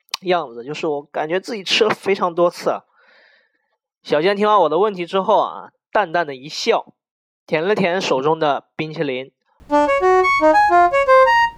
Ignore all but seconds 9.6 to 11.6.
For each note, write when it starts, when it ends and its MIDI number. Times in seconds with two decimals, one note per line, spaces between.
9.71 9.85 62
9.88 9.98 73
10.02 10.20 66
10.23 10.39 85
10.41 10.51 63
10.53 10.69 80
10.70 10.85 65
10.92 11.02 73
11.08 11.23 72
11.26 11.44 82